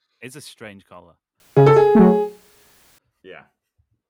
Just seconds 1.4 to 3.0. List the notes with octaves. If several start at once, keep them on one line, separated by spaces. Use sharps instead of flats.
C#3 G#4
A4
G#4
F#3 A3